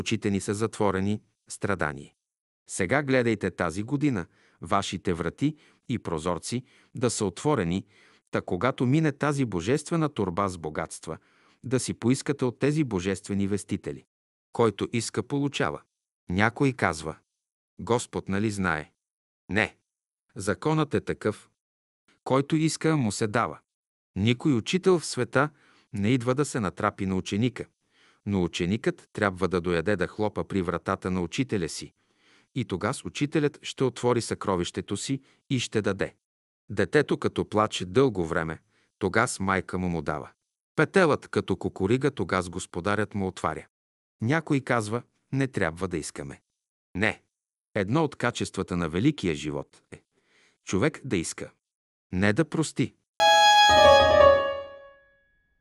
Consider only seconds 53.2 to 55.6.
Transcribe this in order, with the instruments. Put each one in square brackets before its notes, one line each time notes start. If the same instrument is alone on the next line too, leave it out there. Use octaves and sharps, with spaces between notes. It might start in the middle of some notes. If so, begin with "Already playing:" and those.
Already playing: [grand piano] E5 [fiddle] G#5
[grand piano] D#5
D5
C#5
D#5
D5
C#5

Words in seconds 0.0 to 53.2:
очите ни са затворени– страдание. Сега гледайте тази година, вашите врати и прозорци да са отворени, та когато мине тази божествена турба с богатства, да си поискате от тези божествени вестители. Който иска, получава. Някой казва, Господ нали знае? Не. Законът е такъв. Който иска, му се дава. Никой учител в света не идва да се натрапи на ученика, но ученикът трябва да дояде да хлопа при вратата на учителя си. И тогас учителят ще отвори съкровището си и ще даде. Детето като плаче дълго време, тогас майка му му дава. Петелът като кукурига, тогас господарят му отваря. Някой казва, не трябва да искаме. Не. Едно от качествата на великия живот е човек да иска. Не да прости.